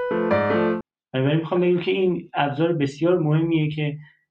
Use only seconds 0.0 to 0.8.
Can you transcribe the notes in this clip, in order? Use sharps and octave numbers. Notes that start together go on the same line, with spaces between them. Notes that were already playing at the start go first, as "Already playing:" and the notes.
Already playing: B4
F3 A3
G#2 D5
F3 A3